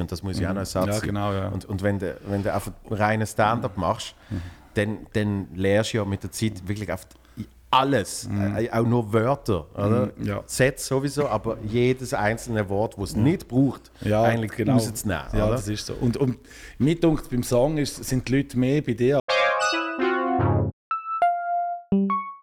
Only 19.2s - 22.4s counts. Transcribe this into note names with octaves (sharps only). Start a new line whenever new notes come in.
C5 C#5 D#5 F5 G#5 D6
D#6 F#6 E7
E4
C4 F4 F#4
F2 G#2 C#3
E6
F5
G3
C#6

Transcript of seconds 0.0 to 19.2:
und das muss ja auch noch ein Satz Ja, sein. genau, ja. Und, und wenn du, wenn du einfach reinen Stand-up machst, dann, dann lernst du ja mit der Zeit wirklich auf alles, äh, auch nur Wörter, oder? Mhm, ja. Sätze sowieso, aber jedes einzelne Wort, das es nicht braucht, ja, eigentlich genau. rauszunehmen. Ja, oder? das ist so. Und, und mir dunkt, beim Song ist, sind die Leute mehr bei dir.